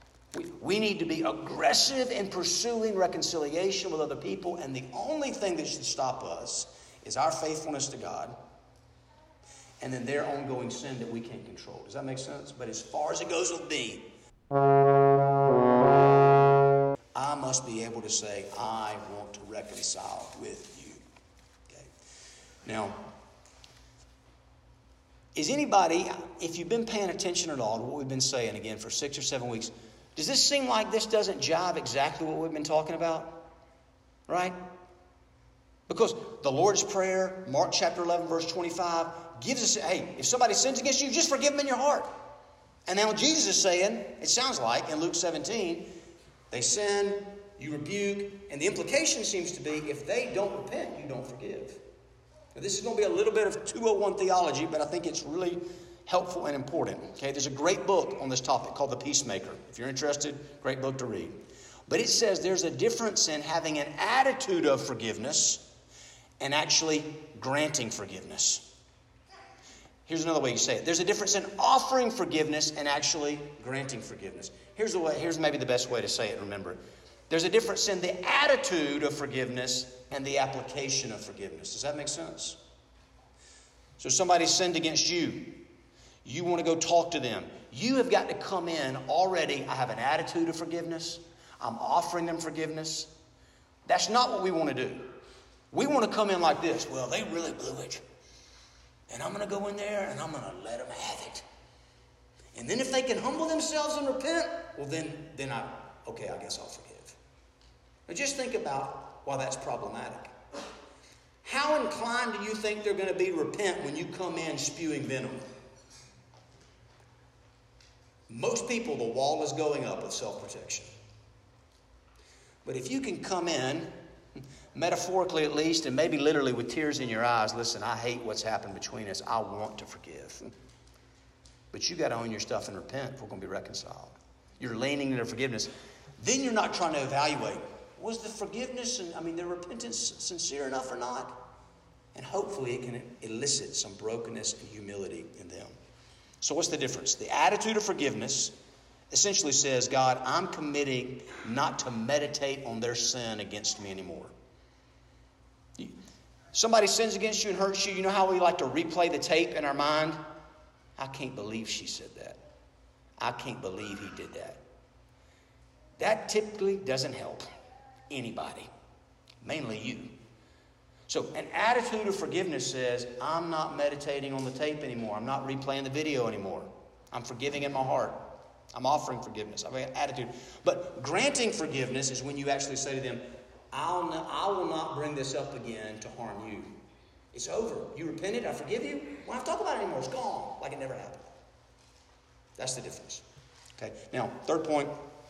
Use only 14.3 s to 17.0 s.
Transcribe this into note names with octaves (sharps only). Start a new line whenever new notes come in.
C#3
C#3
C#3
B2
C#3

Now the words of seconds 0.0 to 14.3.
We, we need to be aggressive in pursuing reconciliation with other people, and the only thing that should stop us is our faithfulness to God and then their ongoing sin that we can't control. Does that make sense? But as far as it goes with me,